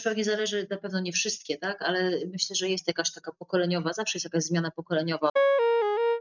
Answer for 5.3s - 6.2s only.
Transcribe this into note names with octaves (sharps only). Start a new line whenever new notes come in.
C#5
A#4
G#4
A#4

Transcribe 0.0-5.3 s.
pewnie zależy, na pewno nie wszystkie, tak? ale myślę, że jest jakaś taka pokoleniowa, zawsze jest jakaś zmiana pokoleniowa,